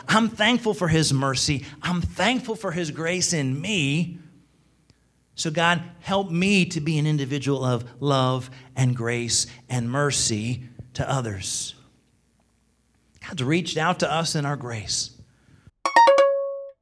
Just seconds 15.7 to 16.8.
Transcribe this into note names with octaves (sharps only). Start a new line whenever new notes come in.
C#6
A#5
C#5
C#5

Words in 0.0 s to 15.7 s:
I'm thankful for His mercy. I'm thankful for His grace in me. So, God, help me to be an individual of love and grace and mercy to others. God's reached out to us in our grace,